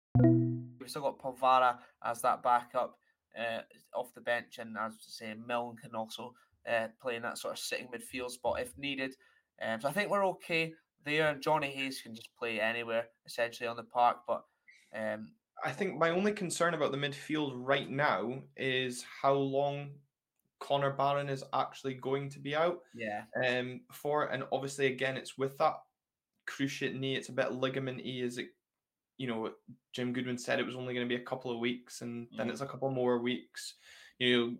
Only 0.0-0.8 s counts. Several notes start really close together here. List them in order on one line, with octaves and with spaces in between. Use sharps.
B2 B3 E4